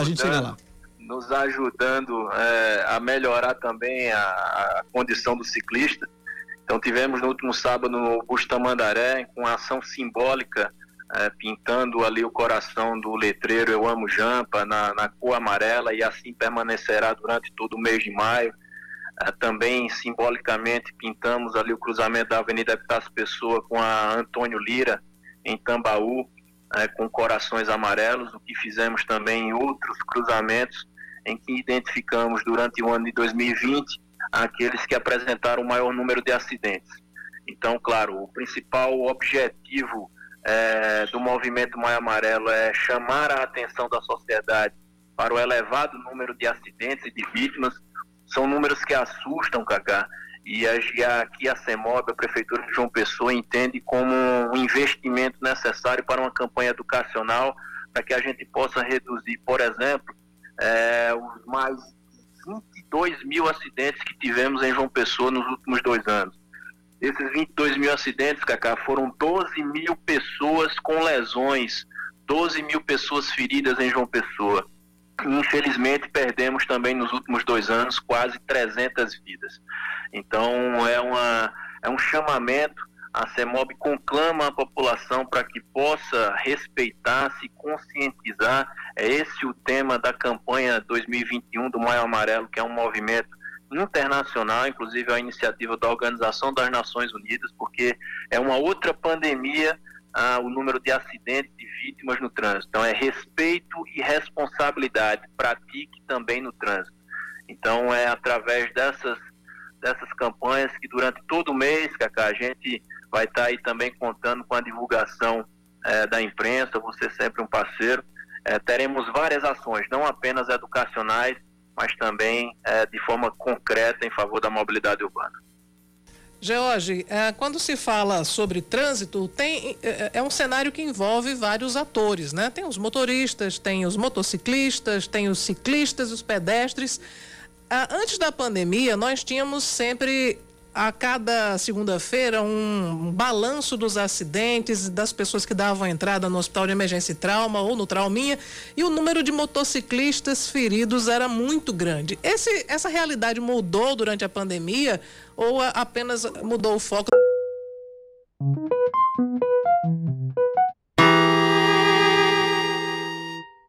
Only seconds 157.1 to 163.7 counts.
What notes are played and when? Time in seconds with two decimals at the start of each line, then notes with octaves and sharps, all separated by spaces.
157.12 B4
158.41 C#3
158.57 D#4
158.71 B4
158.94 C6
159.19 B3
159.42 B4
159.65 F5
159.84 E3
160.08 C3
160.37 B4
160.57 F#5
160.98 E3 G4 G#4 A#5